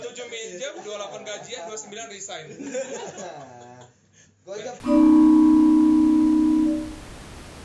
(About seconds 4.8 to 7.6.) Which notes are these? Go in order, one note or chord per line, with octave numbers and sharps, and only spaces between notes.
B3 C#4 D#4 D5 B5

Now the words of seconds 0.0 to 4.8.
tujuh minjem dua delapan gajian dua sembilan resign. Gojek